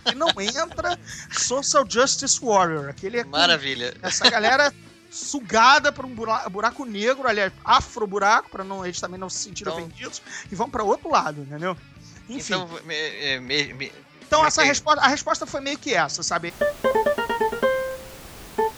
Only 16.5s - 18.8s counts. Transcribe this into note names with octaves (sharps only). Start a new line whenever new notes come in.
D5
C5
A4
D5
A#4
A#4
A4
A#4
C5
A4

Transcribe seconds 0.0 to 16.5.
Aqui não entra Social Justice Warrior. Aquele é Maravilha. essa galera sugada para um bura- buraco negro, aliás, afro-buraco, para não, eles também não se sentirem Então- ofendidos, e vão para outro lado, entendeu? Enfim. Então, me- é, me- me- Então essa resposta, a resposta foi meio que essa, sabe?